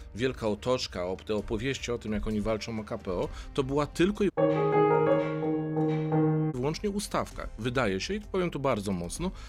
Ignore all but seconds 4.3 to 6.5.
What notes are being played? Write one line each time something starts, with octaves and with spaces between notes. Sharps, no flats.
D#3 C#5
G#4
D#3 G#4
A#4
D#3 C#5
D#3
D#3
D#3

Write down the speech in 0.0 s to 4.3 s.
wielka otoczka, te opowieści o tym, jak oni walczą o KPO, to była tylko i